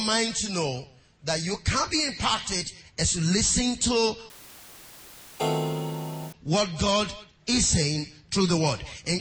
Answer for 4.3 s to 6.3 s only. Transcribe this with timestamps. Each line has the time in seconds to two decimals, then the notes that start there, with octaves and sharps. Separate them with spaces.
5.40 D#3 F#3 A3 B3 C4 F4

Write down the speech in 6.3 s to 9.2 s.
what God is saying through the word. And